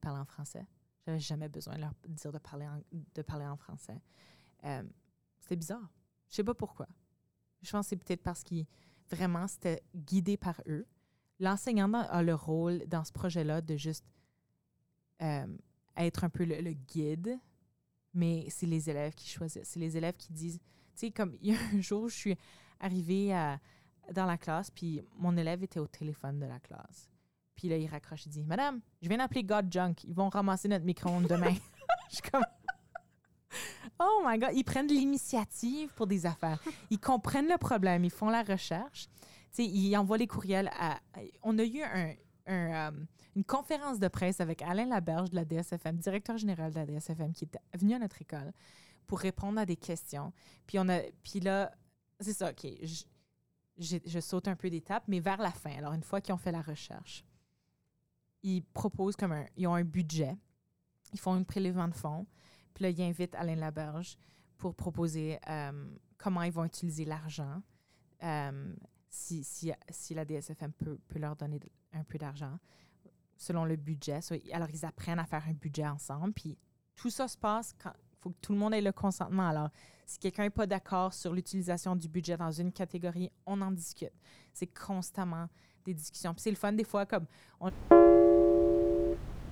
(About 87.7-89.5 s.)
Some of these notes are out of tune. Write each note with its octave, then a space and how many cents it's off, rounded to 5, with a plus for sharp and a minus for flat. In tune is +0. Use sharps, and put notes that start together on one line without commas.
F4 -30 G#4 -15 D5 -40